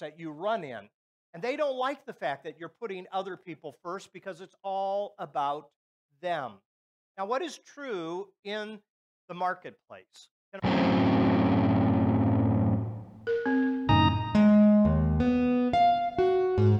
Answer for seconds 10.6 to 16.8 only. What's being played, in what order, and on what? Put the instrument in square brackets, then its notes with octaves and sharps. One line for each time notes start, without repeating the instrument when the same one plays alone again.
[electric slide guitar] F#2 A2 F#3 C4 C#4
[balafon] A#4
C4
[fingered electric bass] F#2 A2 C#3 [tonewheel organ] D#4 A#5 [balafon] G#5
[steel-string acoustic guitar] G#3
D#2
B3
F5
F#4
G#2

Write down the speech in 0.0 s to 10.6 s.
that you run in. And they don't like the fact that you're putting other people first because it's all about them. Now, what is true in the marketplace? Can